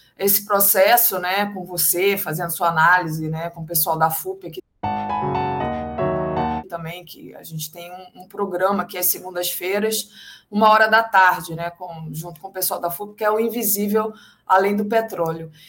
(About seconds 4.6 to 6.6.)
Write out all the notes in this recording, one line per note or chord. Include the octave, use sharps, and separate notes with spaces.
G#1 F#5 A5
G#5 B5
F#2 C#3 F#3
F#5 A5
D#2 D#5 F#5
D#3 F#3 C#5 E5
D#2 F#5 A5